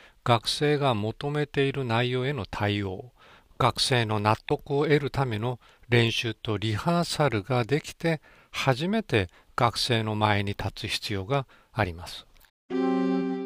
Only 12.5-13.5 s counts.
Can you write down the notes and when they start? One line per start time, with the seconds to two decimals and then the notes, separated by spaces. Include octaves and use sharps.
12.70 F#3 C4 G4